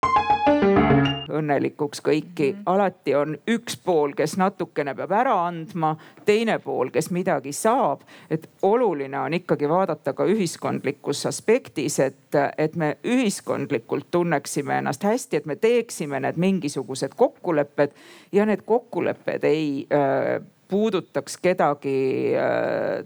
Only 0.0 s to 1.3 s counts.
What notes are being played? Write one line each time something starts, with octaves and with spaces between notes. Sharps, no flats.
C6
G#5
G#5
D4
G3
D2
C#3
F7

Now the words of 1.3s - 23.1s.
õnnelikuks kõiki mm, -hmm. alati on üks pool, kes natukene peab ära andma, teine pool, kes midagi saab. et oluline on ikkagi vaadata ka ühiskondlikus aspektis, et, et me ühiskondlikult tunneksime ennast hästi, et me teeksime need mingisugused kokkulepped ja need kokkulepped ei äh, puudutaks kedagi äh,